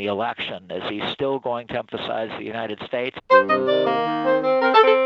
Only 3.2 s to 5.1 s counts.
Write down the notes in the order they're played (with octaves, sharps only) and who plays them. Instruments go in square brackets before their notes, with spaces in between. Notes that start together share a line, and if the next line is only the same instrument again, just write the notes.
[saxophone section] G2 C5
C3 D#5
D#3 D5
A#3
D#3
C4 C5
C4
C4 A#4
A4
C4
A4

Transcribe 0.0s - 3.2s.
election? Is he still going to emphasize the United States